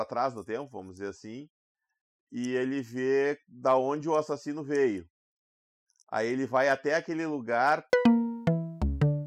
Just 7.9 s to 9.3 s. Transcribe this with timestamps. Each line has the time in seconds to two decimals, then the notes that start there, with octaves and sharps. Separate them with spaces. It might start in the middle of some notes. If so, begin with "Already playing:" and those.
7.93 B4
8.05 A#3
8.47 E3
8.82 C#2
9.01 D3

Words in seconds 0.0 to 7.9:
trás no tempo, vamos dizer assim, e ele vê da onde o assassino veio. Aí ele vai até aquele lugar,